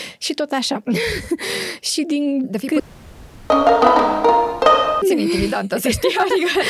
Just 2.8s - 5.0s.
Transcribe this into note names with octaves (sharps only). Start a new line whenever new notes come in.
C#4 D#5
A#4 F5
B3 E4 B5
G#3 D#4
F4 A#4
C5 D#5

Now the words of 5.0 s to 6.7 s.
puțin intimidantă, să știi, adică